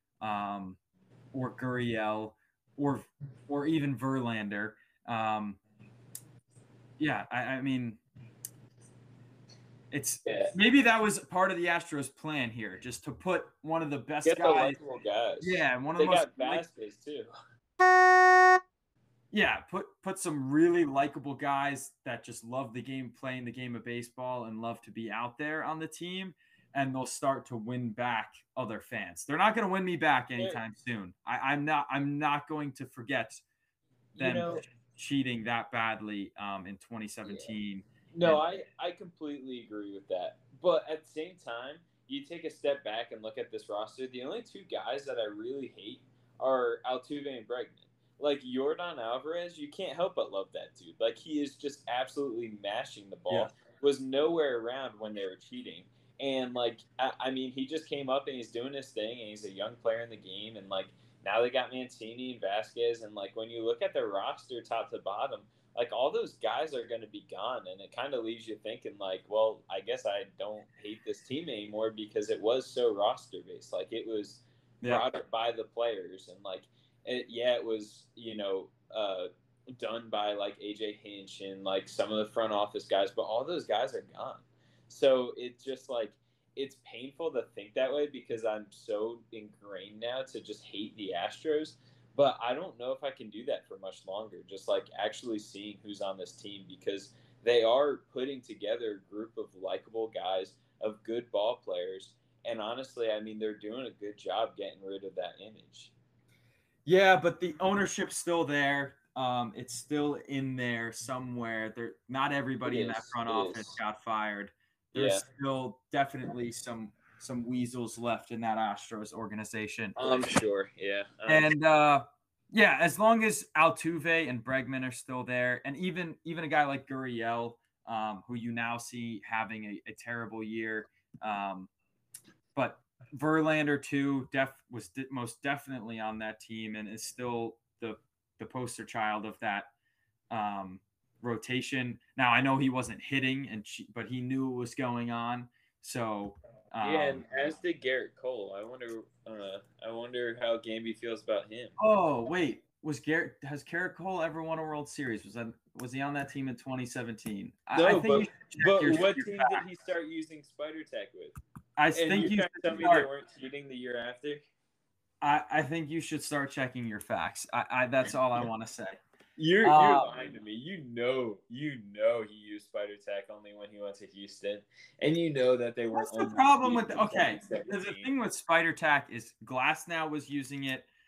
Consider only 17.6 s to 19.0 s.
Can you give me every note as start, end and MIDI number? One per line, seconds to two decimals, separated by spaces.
17.80 18.56 66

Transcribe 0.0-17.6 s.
um, or Gurriel, or or even Verlander. Um, yeah, I, I mean, it's Yeah. maybe that was part of the Astros' plan here, just to put one of the best guys. guys. Yeah, one of They the most got like- too.